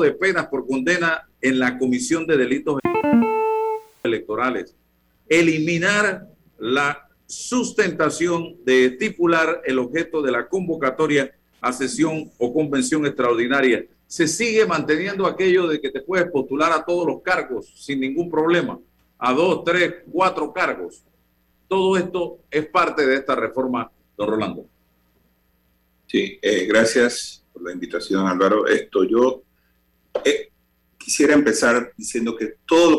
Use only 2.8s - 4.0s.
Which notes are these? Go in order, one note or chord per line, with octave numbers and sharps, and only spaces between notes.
F4
A4
D4
A#3
A4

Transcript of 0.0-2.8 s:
de penas por condena en la comisión de delitos